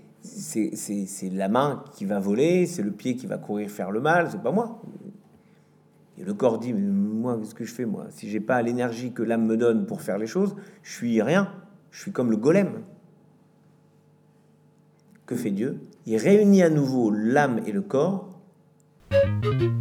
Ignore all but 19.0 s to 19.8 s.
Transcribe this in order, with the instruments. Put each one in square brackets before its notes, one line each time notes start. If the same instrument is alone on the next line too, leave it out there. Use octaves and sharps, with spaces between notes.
[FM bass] G2 [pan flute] C#5
[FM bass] G2
G#2
[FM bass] A#2 [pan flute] G#4
[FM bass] C3
[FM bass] A#2 [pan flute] F4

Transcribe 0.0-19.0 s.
c'est la main qui va voler, c'est le pied qui va courir faire le mal, c'est pas moi. Et le corps dit, mais moi, qu'est-ce que je fais, moi? Si j'ai pas l'énergie que l'âme me donne pour faire les choses, je suis rien. Je suis comme le golem. Que fait Dieu? Il réunit à nouveau l'âme et le corps,